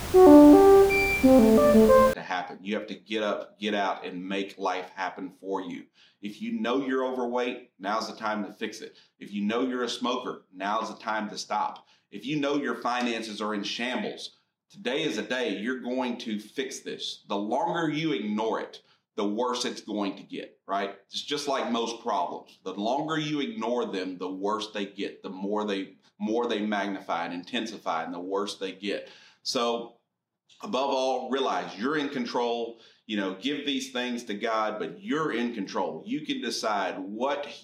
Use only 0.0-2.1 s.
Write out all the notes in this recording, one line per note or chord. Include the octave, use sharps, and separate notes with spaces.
F#4
D4
G4
D7
C4
A3
D5
A3
C5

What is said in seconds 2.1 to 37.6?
to happen. You have to get up, get out, and make life happen for you. If you know you're overweight, now's the time to fix it. If you know you're a smoker, now's the time to stop. If you know your finances are in shambles, today is a day you're going to fix this. The longer you ignore it, the worse it's going to get, right? It's just like most problems. The longer you ignore them, the worse they get, the more they more they magnify and intensify and the worse they get. So above all, realize you're in control. You know, give these things to God, but you're in control. You can decide what